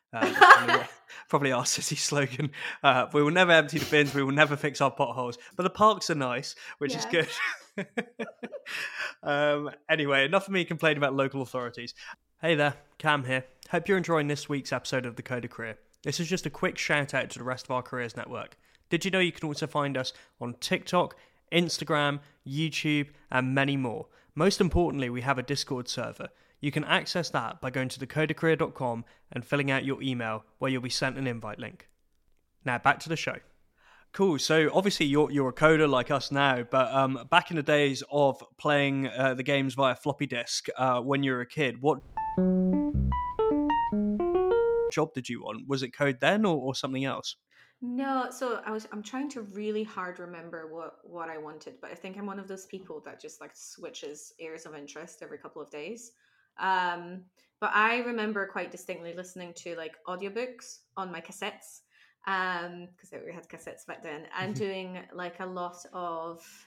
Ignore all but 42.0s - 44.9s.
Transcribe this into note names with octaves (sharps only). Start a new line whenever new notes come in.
A5
F#3
D4
C2
B5
A4
D4
A#5
G#3
F4
F#4
A#4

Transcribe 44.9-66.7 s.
job did you want? Was it code then or, or something else? No, so I was I'm trying to really hard remember what what I wanted, but I think I'm one of those people that just like switches areas of interest every couple of days. Um, but I remember quite distinctly listening to like audiobooks on my cassettes, um, because we had cassettes back then, and doing like a lot of